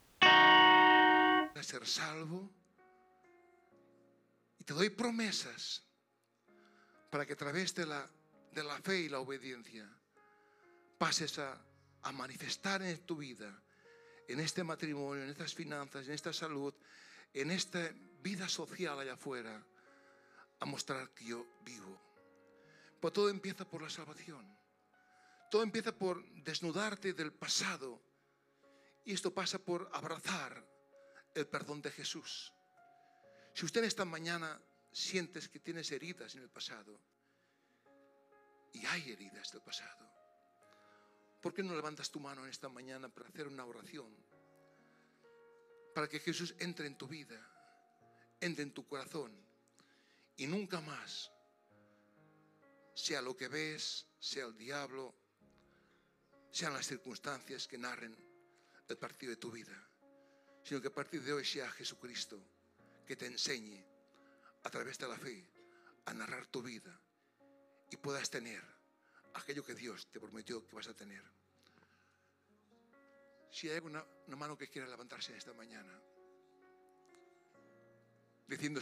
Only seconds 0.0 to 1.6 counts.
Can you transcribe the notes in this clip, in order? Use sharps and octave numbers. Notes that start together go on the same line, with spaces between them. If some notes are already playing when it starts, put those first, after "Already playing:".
D#4 F#4